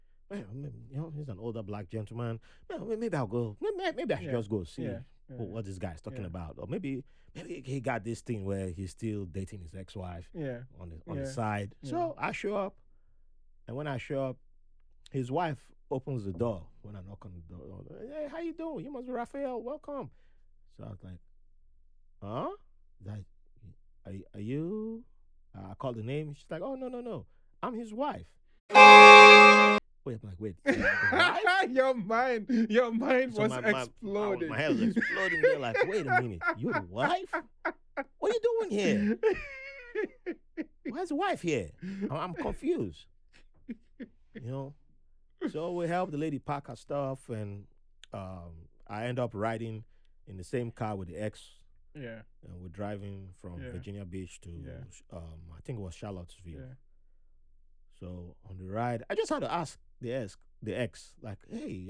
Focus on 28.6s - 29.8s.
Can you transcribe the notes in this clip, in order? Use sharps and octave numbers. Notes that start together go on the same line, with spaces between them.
G#3 C5 C#5 G#5 D6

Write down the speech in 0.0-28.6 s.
Well, You know, he's an older black gentleman. Well, maybe I'll go. Maybe, maybe I should Yeah. just go see Yeah, yeah, what, what this guy's talking about, or maybe maybe he got this thing where he's still dating his ex-wife Yeah. on the on the side. So I show up, and when I show up, his wife opens the door. When I knock on the door, hey, how you doing? You must be Raphael. Welcome. So I was like, huh? That are, are you? Uh, I called the name. She's like, oh no no no, I'm his wife.